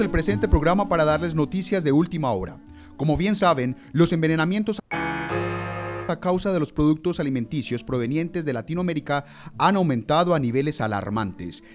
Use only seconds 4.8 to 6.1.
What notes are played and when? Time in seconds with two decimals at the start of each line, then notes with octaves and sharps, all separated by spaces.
4.91 C#2 E3 G#5 C#7
5.29 G#1 F3 G#4